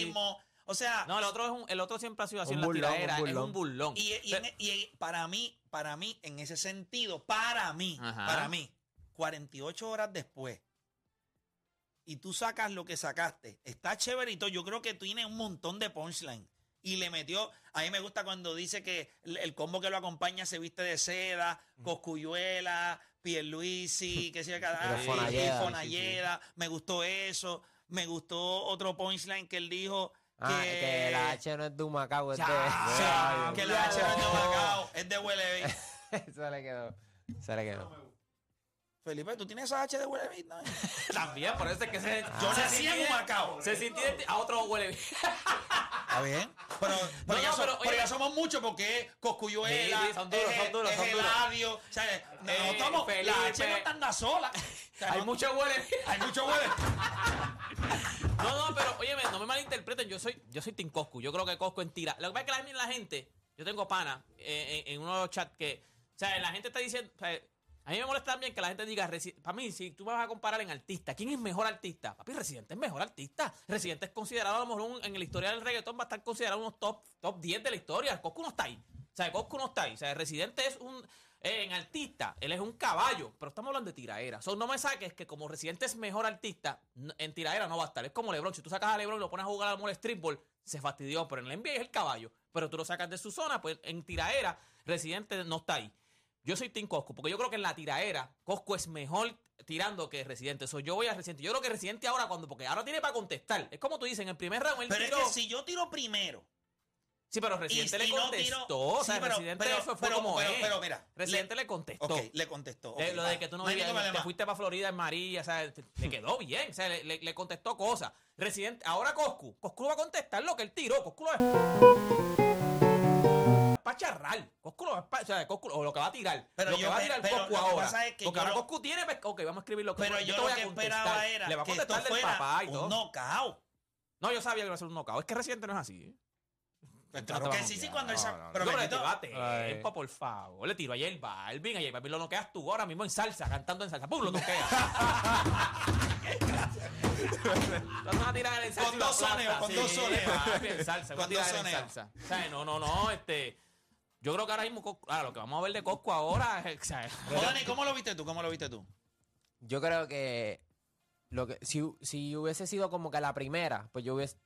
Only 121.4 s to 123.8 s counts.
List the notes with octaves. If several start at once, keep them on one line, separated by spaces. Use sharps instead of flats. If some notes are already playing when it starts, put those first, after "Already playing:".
Already playing: B3
F3 A#4
G#3
B4
G#3
A#4
F3
F#3 G#4
D3
F#3 A4
D3
G3 A#4
B2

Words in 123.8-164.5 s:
espacharrar, Coscu lo va a o sea, Coscu, o lo que va a tirar, Pero lo yo que va a tirar Coscu lo que ahora. es que Porque yo ahora lo- Coscu tiene, pues, ok, vamos a escribir lo que Pero yo te lo voy a que contestar. esperaba era le va a que esto contestar del fuera papá y todo. knockout. No, yo sabía que iba a ser un knockout, es que Residente no es así. ¿eh? Pues No claro que sí, sí, cuando él No, sa- no, no. pero No. Empa, por favor. Le tiro a J Balvin, a J Balvin lo noqueas tú ahora mismo en salsa, cantando en salsa. ¡Pum! Lo noqueas. Vas a tirar en salsa Con dos soneos, con Sí, dos soneos. en salsa, Con dos soneos. salsa. O sea, no, no, no, este... Yo creo que ahora mismo, claro, lo que vamos a ver de Coscu ahora o sea, Dani, ¿cómo lo viste tú? ¿Cómo lo viste tú? Yo creo que, lo que si, si hubiese sido como que la primera, pues yo hubiese...